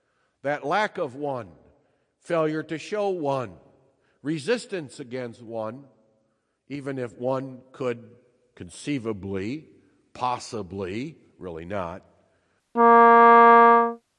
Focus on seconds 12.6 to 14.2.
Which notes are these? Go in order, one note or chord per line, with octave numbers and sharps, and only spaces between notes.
A#3